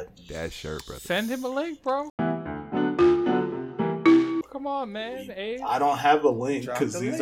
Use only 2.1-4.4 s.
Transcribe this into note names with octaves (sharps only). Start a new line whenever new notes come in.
E3 G3 B3 E4
D2
D3 F#3 B3 D4
D2 F4
D3 F#3 B3 D4
C3
E3 G3 A#3
C3 E4